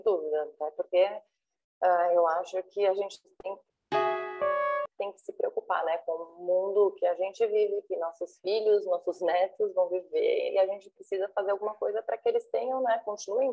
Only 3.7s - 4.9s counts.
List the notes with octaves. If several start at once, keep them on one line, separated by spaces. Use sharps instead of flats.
F#4 G#4 E5 G#5
C#5 D5